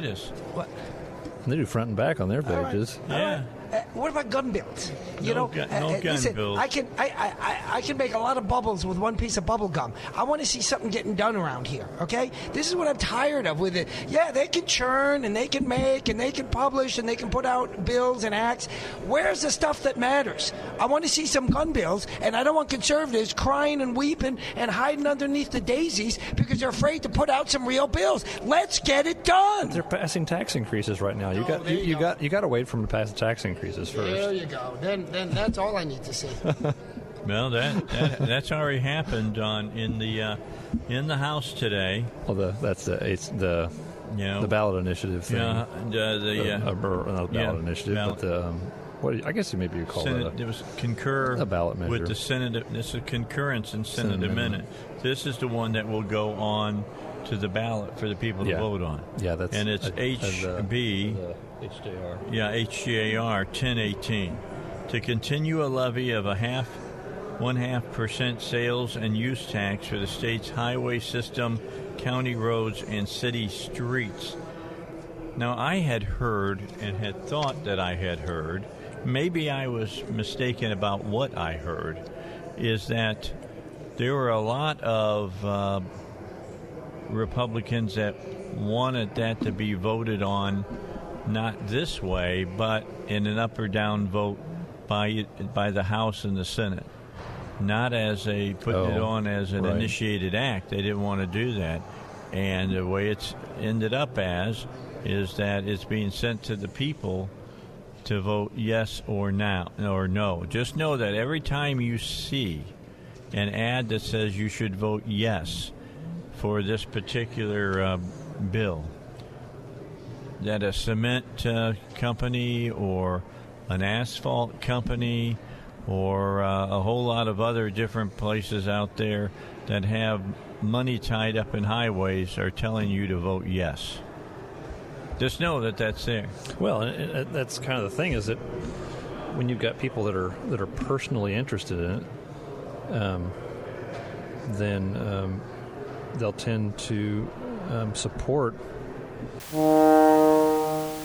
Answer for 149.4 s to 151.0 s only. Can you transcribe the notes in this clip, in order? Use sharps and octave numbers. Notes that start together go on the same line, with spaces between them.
D#3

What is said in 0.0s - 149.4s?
this. What? They do front and back on their All right. pages. Yeah. Uh, what about gun bills? You No know, gun- uh, no uh, gun listen, bills. I can I, I, I, I can make a lot of bubbles with one piece of bubble gum. I want to see something getting done around here. Okay, this is what I'm tired of with it. Yeah, they can churn and they can make and they can publish and they can put out bills and acts. Where's the stuff that matters? I want to see some gun bills, and I don't want conservatives crying and weeping and hiding underneath the daisies because they're afraid to put out some real bills. Let's get it done. They're passing tax increases right now. You got you, you got you got to wait for them to pass the tax increase increases There you go. Then, then that's all I need to see. Well, that, that that's already happened on in the uh, in the House today. Well, the, that's the it's the You know, the ballot initiative thing. Yeah, the, the, uh, Uh, or not the yeah, ballot initiative, ballot. but the um, what I guess maybe you call Senate, it. it was concur a ballot measure. with the Senate. This is concurrence in Senate, Senate amendment. This is the one that will go on to the ballot for the people Yeah. to vote on. Yeah, that's and it's uh, uh, the- HB. HJR. Yeah, HJR 1018 to continue a levy of a half, one half percent sales and use tax for the state's highway system, county roads, and city streets. Now, I had heard and had thought that I had heard, maybe I was mistaken about what I heard, is that there were a lot of uh, Republicans that wanted that to be voted on not this way, but in an up or down vote by by the House and the Senate, not as a putting it Oh, on as an right. initiated act. They didn't want to do that, and the way it's ended up as is that it's being sent to the people to vote yes or now or no. Just know that every time you see an ad that says you should vote yes for this particular uh, bill, that a cement uh, company or an asphalt company or uh, a whole lot of other different places out there that have money tied up in highways are telling you to vote yes. Just know that that's there. Well, that's kind of the thing is that when you've got people that are that are personally interested in it, um, then um, they'll tend to um, support